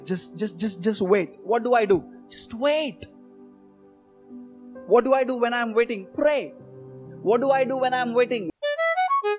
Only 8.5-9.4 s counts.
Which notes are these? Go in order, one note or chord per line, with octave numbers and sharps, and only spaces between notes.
D5
E5
F#5
C#6
G#4